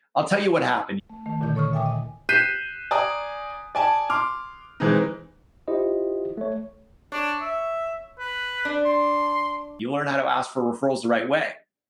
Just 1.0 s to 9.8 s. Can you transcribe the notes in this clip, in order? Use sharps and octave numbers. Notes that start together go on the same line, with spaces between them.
A3
D#3 A3
D2 A#2 D3 D#3 E4 G6
A4 C#5 C#6 D#6 F6
A#2 E5 G5 G#5 D6 D#6
D#5 G#5
F#6 G6 B6 C7 D#7 E7
D5 G#5 A#5 D#6
D5 G#5 A5
C6 D6 F6
E3 G#3 C4 D#4
E4 F4 G4 C5 D#5
A3 C#5
D4 C#5
E5
B4
D4
C6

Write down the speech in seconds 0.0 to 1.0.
I'll tell you what happened.